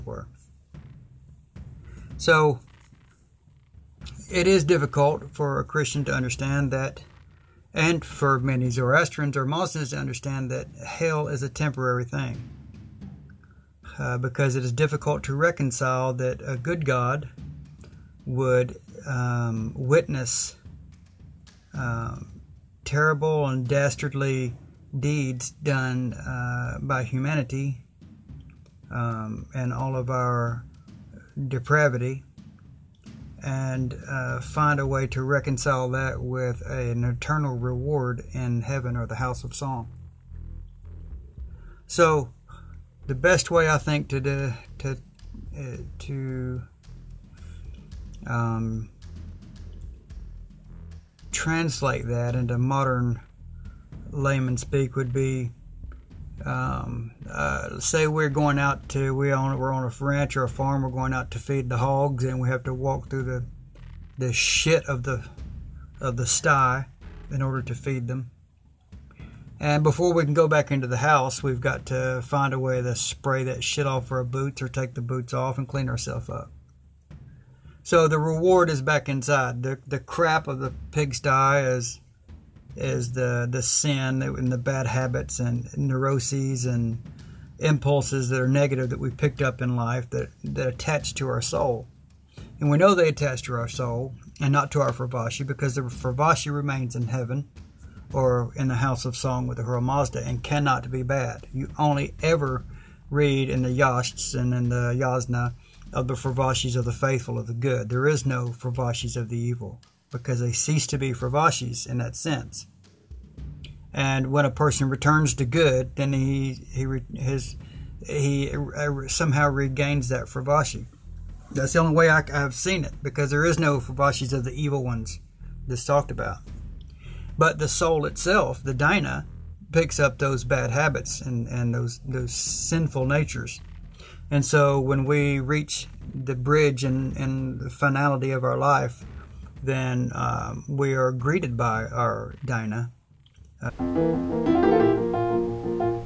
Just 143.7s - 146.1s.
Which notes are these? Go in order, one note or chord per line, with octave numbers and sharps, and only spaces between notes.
F2
E3 A#3
F2
E3 A#3
F2 E4
F4
E3 A#3 E4 G4
F4 A4
A#2 E4 G4
F3 A#3
A#2 F4
F3 A#3
A#2
F3 A#3
A#2 F4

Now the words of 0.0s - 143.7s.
were. So, it is difficult for a Christian to understand that, and for many Zoroastrians or Muslims to understand that hell is a temporary thing. Uh, because it is difficult to reconcile that a good God would um, witness um, terrible and dastardly deeds done uh, by humanity um, and all of our depravity and uh, find a way to reconcile that with an eternal reward in heaven or the house of song. So, the best way I think to to uh, to um, translate that into modern layman speak would be um, uh, say we're going out to we on we're on a ranch or a farm we're going out to feed the hogs and we have to walk through the the shit of the of the sty in order to feed them. And before we can go back into the house we've got to find a way to spray that shit off our boots or take the boots off and clean ourselves up so the reward is back inside. The the crap of the pigsty is is the the sin and the bad habits and neuroses and impulses that are negative that we picked up in life that that attach to our soul. And we know they attach to our soul and not to our Fravashi because the Fravashi remains in heaven or in the house of song with the Ahura Mazda and cannot be bad. You only ever read in the Yashts and in the Yasna of the Fravashis of the faithful, of the good. There is no Fravashis of the evil because they cease to be Fravashis in that sense. And when a person returns to good, then he he his he uh, somehow regains that Fravashi. That's the only way I, have seen it because there is no Fravashis of the evil ones that's talked about. But the soul itself, the Dina, picks up those bad habits and, and those those sinful natures and so when we reach the bridge and, and the finality of our life, then um, we are greeted by our Dinah uh,